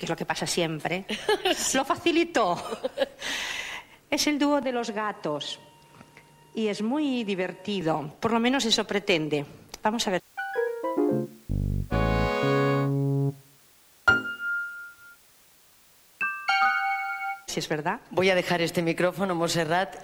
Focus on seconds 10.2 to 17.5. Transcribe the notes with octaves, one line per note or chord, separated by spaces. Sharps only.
G5 F#6
A#4 B4 G#6
A#4
E4 C5 B5
D4 F4 F#4 G#4
C#3 A3 F4 C5
G1
A1 G#3 B3 C#5
C#3
F6
D6 G6 E7
G5 F6 C#7
D#6 F#6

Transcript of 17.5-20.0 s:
si es verdad. Voy a dejar este micrófono, Monserrat,